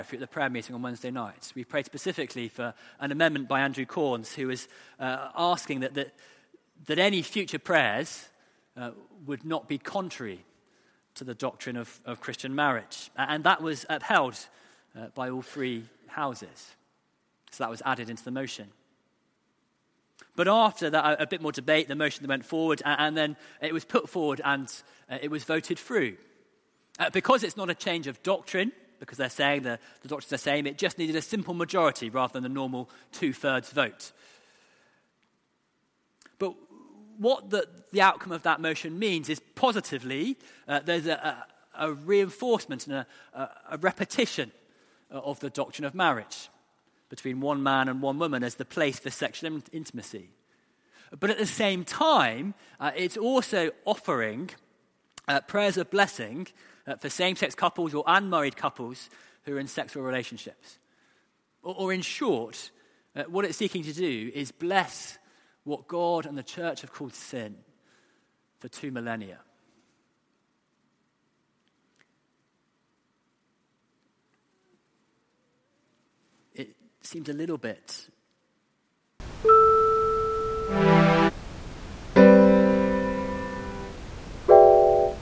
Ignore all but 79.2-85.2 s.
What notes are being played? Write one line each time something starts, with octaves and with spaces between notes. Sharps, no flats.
A4 E6
E3 G3
G3 C4 B4
F#4 G#4 B4 D5 E5 G5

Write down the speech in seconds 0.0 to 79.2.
if you're at the prayer meeting on Wednesday night. We prayed specifically for an amendment by Andrew Cornes, who was uh, asking that, that, that, any future prayers uh, would not be contrary to the doctrine of, of Christian marriage. And that was upheld uh, by all three houses. So that was added into the motion. But after that, a, bit more debate, the motion went forward, and, then it was put forward and uh, it was voted through. Uh, because it's not a change of doctrine, because they're saying the, the doctrines are saying it just needed a simple majority rather than the normal two thirds vote. But what the, the outcome of that motion means is positively, uh, there's a, a, a, reinforcement and a, a repetition of the doctrine of marriage between one man and one woman as the place for sexual intimacy. But at the same time, uh, it's also offering uh, prayers of blessing uh, for same sex couples or unmarried couples who are in sexual relationships. Or, or in short, uh, what it's seeking to do is bless what God and the church have called sin for two millennia. Seems a little bit